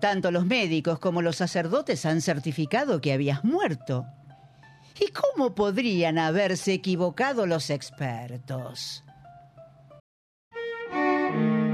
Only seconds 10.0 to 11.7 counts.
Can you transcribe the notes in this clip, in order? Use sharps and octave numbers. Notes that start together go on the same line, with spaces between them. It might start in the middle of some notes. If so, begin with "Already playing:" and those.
A#4
D4 F#4
D#3 A3